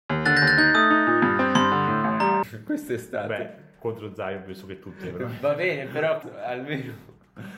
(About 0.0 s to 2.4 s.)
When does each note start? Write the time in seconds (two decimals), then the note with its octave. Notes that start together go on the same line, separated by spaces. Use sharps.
0.09 D#2
0.26 D3 F#6 A6
0.37 G6 A#6
0.42 D#2
0.47 F#6 A6
0.58 D#4 G6
0.74 A3 D#6
0.90 D#4
1.07 A#2
1.22 G2
1.39 C4
1.55 G2 C6
1.72 D3
1.87 A2
2.04 A1
2.20 G3 A#5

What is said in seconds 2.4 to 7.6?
quest'estate. Beh, contro Zion penso che tutti però. Va bene, però almeno...